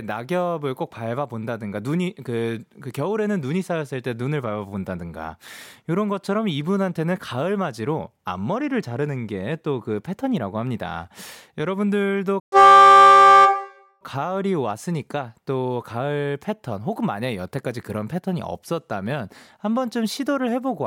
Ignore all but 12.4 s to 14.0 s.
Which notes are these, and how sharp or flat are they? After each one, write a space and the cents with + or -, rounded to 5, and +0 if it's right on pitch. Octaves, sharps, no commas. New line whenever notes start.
G4 +10 C#5 -5